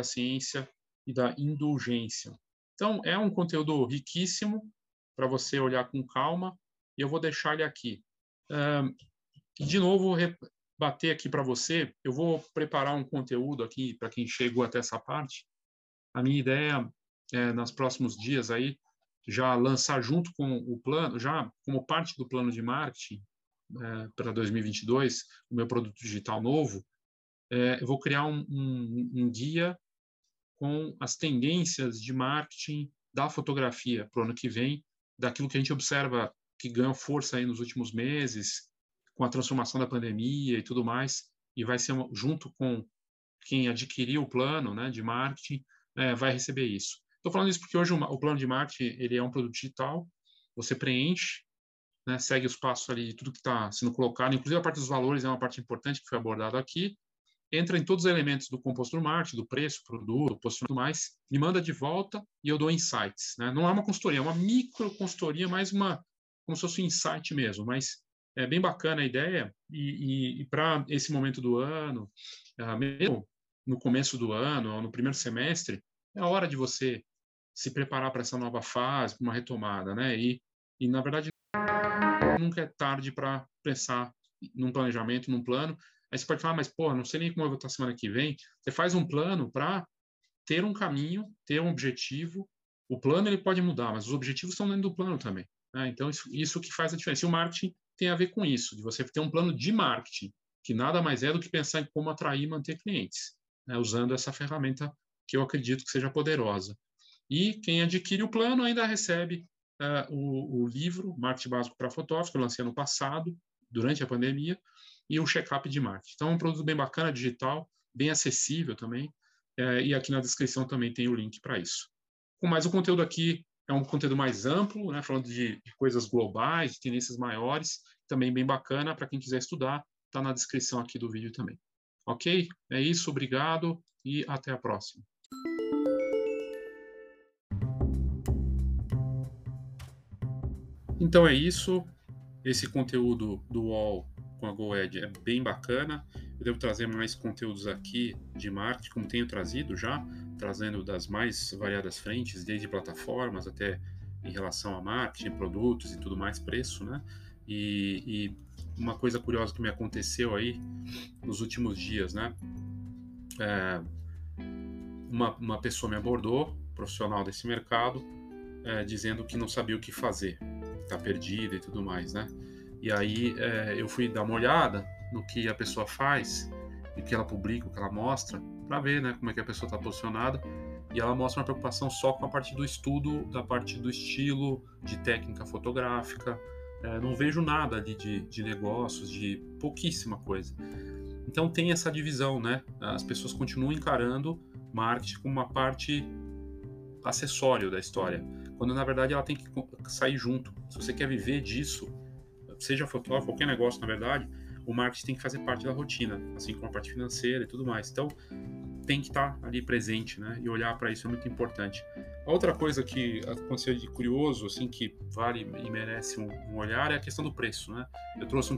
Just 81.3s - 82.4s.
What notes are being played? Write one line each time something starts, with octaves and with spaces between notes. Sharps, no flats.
G#3
G#3
G#3
D#4
D2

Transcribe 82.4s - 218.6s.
nunca é tarde para pensar num planejamento, num plano. Aí você pode falar, mas pô, não sei nem como eu vou estar semana que vem. Você faz um plano para ter um caminho, ter um objetivo. O plano ele pode mudar, mas os objetivos estão dentro do plano também. Né? Então isso, isso que faz a diferença. E o marketing tem a ver com isso, de você ter um plano de marketing, que nada mais é do que pensar em como atrair e manter clientes, né, usando essa ferramenta que eu acredito que seja poderosa. E quem adquire o plano ainda recebe uh, o, o, livro Marketing Básico para Fotógrafos, que eu lancei ano passado, durante a pandemia, e o check-up de marketing. Então, é um produto bem bacana, digital, bem acessível também, uh, e aqui na descrição também tem o link para isso. Mais o conteúdo aqui é um conteúdo mais amplo, né, falando de, de coisas globais, de tendências maiores, também bem bacana para quem quiser estudar, está na descrição aqui do vídeo também. Ok? É isso, obrigado e até a próxima. Então é isso. Esse conteúdo do UOL com a GoEd é bem bacana. Eu devo trazer mais conteúdos aqui de marketing, como tenho trazido já, trazendo das mais variadas frentes, desde plataformas até em relação a marketing, produtos e tudo mais, preço, né? E, e uma coisa curiosa que me aconteceu aí nos últimos dias, né? É, uma, uma pessoa me abordou, profissional desse mercado, é, dizendo que não sabia o que fazer, está perdida e tudo mais, né? E aí é, eu fui dar uma olhada no que a pessoa faz e que ela publica, o que ela mostra, para ver né, como é que a pessoa está posicionada. E ela mostra uma preocupação só com a parte do estudo, da parte do estilo, de técnica fotográfica. É, não vejo nada ali de, de negócios, de pouquíssima coisa. Então tem essa divisão, né? As pessoas continuam encarando marketing como uma parte acessório da história, quando na verdade ela tem que sair junto. Se você quer viver disso, seja fotógrafo, qualquer negócio, na verdade, o marketing tem que fazer parte da rotina, assim como a parte financeira e tudo mais. Então, tem que estar ali presente, né? E olhar para isso é muito importante. Outra coisa que aconteceu de curioso, assim, que vale e merece um, um olhar é a questão do preço, né? Eu trouxe um